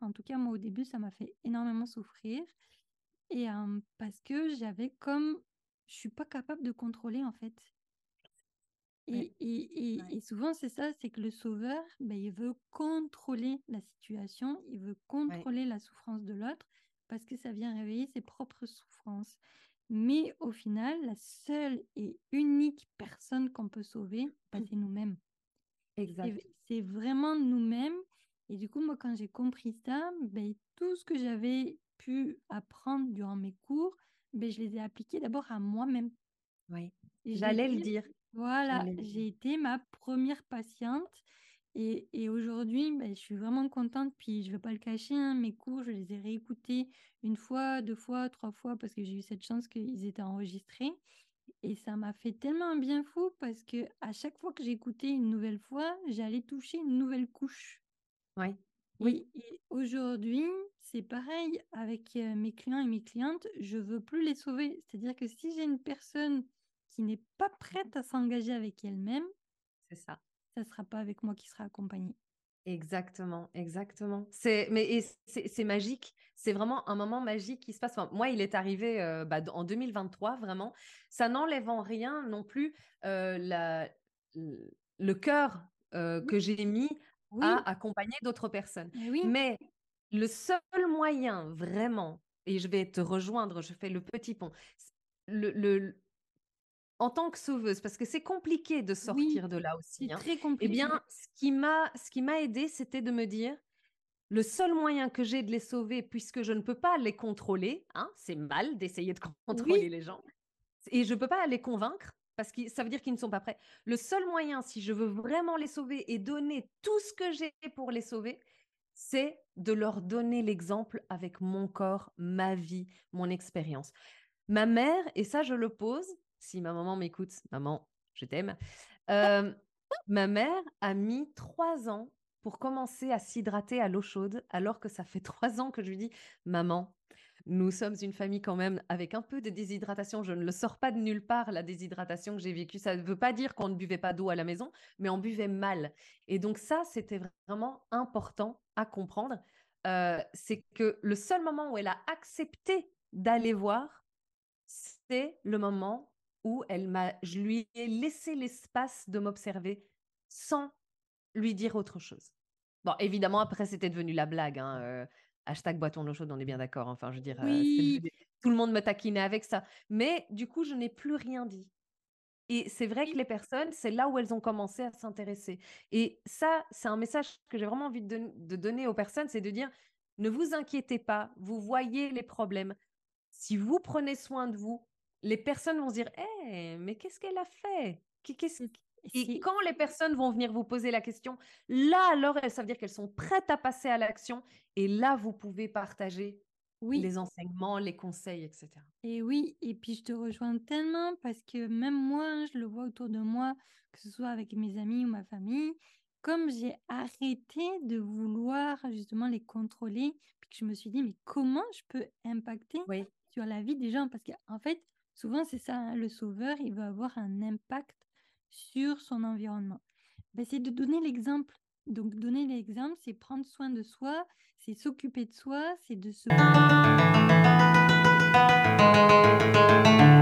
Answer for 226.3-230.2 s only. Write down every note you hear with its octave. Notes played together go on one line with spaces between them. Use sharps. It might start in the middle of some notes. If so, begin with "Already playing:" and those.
Already playing: D3 E3
D4
D4
D4
A2
E3
A3
E3
B3
B4
B4
B4
B4
B4
B3
B4
A2
G#3
G#3
G#3
A2
A2
G#3
A2
A3
D3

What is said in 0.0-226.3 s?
En tout cas, moi, au début, ça m'a fait énormément souffrir. Et parce que j'avais comme... Je suis pas capable de contrôler, en fait. Et, et, et, souvent, c'est ça, c'est que le sauveur, ben, il veut contrôler la situation, il veut contrôler la souffrance de l'autre parce que ça vient réveiller ses propres souffrances. Mais au final, la seule et unique personne qu'on peut sauver, ben, c'est nous-mêmes. Exact. C'est vraiment nous-mêmes. Et du coup, moi, quand j'ai compris ça, ben, tout ce que j'avais pu apprendre durant mes cours, ben, je les ai appliqués d'abord à moi-même. Oui, j'allais le dire. Voilà, j'ai été ma première patiente. Et, et aujourd'hui, ben, je suis vraiment contente. Puis, je ne vais pas le cacher, hein, mes cours, je les ai réécoutés une fois, deux fois, trois fois, parce que j'ai eu cette chance qu'ils étaient enregistrés. Et ça m'a fait tellement un bien fou parce que à chaque fois que j'écoutais une nouvelle fois, j'allais toucher une nouvelle couche. Oui. Oui, et aujourd'hui, c'est pareil avec euh, mes clients et mes clientes, je veux plus les sauver. C'est-à-dire que si j'ai une personne qui n'est pas prête à s'engager avec elle-même, c'est ça. Ça sera pas avec moi qui sera accompagnée. Exactement, exactement. C'est mais c'est magique. C'est vraiment un moment magique qui se passe. moi, il est arrivé euh, bah, en 2023, vraiment. Ça n'enlève en rien non plus euh, la, le cœur que j'ai mis à accompagner d'autres personnes. Mais, le seul moyen vraiment, et je vais te rejoindre, je fais le petit pont, le, en tant que sauveuse, parce que c'est compliqué de sortir de là aussi. C'est hein. très compliqué. Eh bien, ce qui m'a, ce qui m'a aidé, c'était de me dire, le seul moyen que j'ai de les sauver, puisque je ne peux pas les contrôler, hein, c'est mal d'essayer de contrôler les gens, et je ne peux pas les convaincre, parce que ça veut dire qu'ils ne sont pas prêts. Le seul moyen, si je veux vraiment les sauver et donner tout ce que j'ai pour les sauver, c'est de leur donner l'exemple avec mon corps, ma vie, mon expérience. Ma mère, et ça je le pose, si ma maman m'écoute, maman, je t'aime, euh, ma mère a mis trois ans pour commencer à s'hydrater à l'eau chaude, alors que ça fait trois ans que je lui dis, maman, nous sommes une famille quand même avec un peu de déshydratation. Je ne le sors pas de nulle part, la déshydratation que j'ai vécue. Ça ne veut pas dire qu'on ne buvait pas d'eau à la maison, mais on buvait mal. Et donc ça, c'était vraiment important à comprendre. Euh, c'est que le seul moment où elle a accepté d'aller voir, c'est le moment où elle m'a, je lui ai laissé l'espace de m'observer sans lui dire autre chose. Bon, évidemment, après, c'était devenu la blague. Hein, euh, Hashtag boiton d'eau chaude, on est bien d'accord. Enfin, je veux dire, euh, tout le monde me taquinait avec ça. Mais du coup, je n'ai plus rien dit. Et c'est vrai que les personnes, c'est là où elles ont commencé à s'intéresser. Et ça, c'est un message que j'ai vraiment envie de, donner aux personnes, c'est de dire, ne vous inquiétez pas, vous voyez les problèmes. Si vous prenez soin de vous, les personnes vont se dire, mais qu'est-ce qu'elle a fait? Qu'est-ce et quand les personnes vont venir vous poser la question, là, alors, ça veut dire qu'elles sont prêtes à passer à l'action. Et là, vous pouvez partager oui. les enseignements, les conseils, etc. Et oui, et puis je te rejoins tellement parce que même moi, je le vois autour de moi, que ce soit avec mes amis ou ma famille, comme j'ai arrêté de vouloir justement les contrôler, puis que je me suis dit, mais comment je peux impacter sur la vie des gens? Parce qu'en fait, souvent, c'est ça, hein, le sauveur, il veut avoir un impact sur son environnement ben, C'est de donner l'exemple. Donc, donner l'exemple, c'est prendre soin de soi, c'est s'occuper de soi, c'est de se